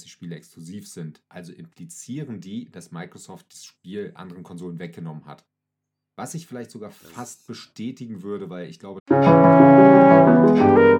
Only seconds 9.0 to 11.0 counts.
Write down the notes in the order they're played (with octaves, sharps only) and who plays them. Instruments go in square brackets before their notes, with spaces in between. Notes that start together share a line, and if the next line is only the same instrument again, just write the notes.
[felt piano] C#3 [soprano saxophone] C#4
[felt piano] E3
E3
C#3
G3
G3
E3
B3
G#3
[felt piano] G2 [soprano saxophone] G4
[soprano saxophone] A#4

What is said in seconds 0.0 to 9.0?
die Spiele exklusiv sind. Also implizieren die, dass Microsoft das Spiel anderen Konsolen weggenommen hat. Was ich vielleicht sogar fast bestätigen würde, weil ich glaube